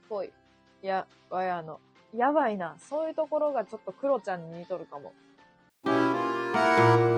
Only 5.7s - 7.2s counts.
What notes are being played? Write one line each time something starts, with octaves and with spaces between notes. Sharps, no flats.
B2 C#4 E4 G4
A#3 F4
A#3 E4 A#4 F#5
A#2